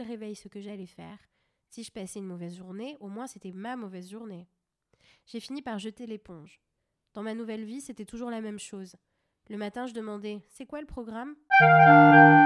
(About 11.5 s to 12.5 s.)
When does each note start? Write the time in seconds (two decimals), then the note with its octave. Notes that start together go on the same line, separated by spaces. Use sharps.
11.51 G5
11.60 D#3 F5
11.79 G5
11.85 D4 F5
12.11 D#3 G5